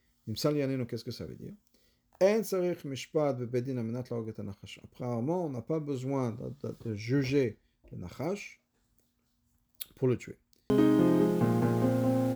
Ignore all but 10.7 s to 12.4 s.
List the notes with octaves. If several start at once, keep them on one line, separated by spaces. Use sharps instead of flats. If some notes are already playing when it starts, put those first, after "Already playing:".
Already playing: C3 G#3
D#4
F3
G#3
A#2
A#2
C4
C4